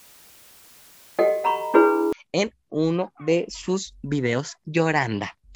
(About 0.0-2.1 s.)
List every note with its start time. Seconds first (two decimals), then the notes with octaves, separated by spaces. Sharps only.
1.19 F#4 G4 A4 D#5 F#5 G5
1.44 F#5 A#5 B5 C#6
1.74 D4 E4 F#4 G#4 B4 B5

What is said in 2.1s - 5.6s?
en uno de sus videos llorando.